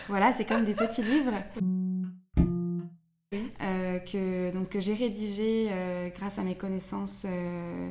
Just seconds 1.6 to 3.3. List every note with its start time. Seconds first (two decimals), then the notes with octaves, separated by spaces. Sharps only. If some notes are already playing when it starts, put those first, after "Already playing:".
Already playing: F#3
2.37 F3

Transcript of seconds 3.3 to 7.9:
que donc que j'ai rédigés grâce à mes connaissances